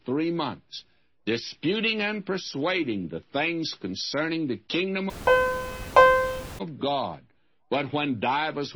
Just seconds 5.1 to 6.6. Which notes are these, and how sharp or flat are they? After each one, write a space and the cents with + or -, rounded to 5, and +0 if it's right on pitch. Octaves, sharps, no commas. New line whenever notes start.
C5 -45
C5 -20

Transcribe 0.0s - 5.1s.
three months, disputing and persuading the things concerning the kingdom